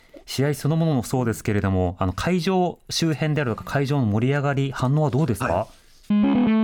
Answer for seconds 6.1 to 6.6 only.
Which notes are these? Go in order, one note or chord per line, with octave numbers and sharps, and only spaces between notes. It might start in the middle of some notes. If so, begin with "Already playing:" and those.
Already playing: G#3
C#4
B3
A3